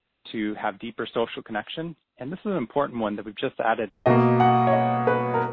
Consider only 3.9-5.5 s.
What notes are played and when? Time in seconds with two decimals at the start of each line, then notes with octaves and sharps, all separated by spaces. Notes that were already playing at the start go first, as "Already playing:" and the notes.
4.06 B2 A#3 D#5
4.40 F#5
4.67 C#5
4.73 D#5
5.07 B4
5.34 A#4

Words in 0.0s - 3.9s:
to have deeper social connection, and this is an important one that we've just added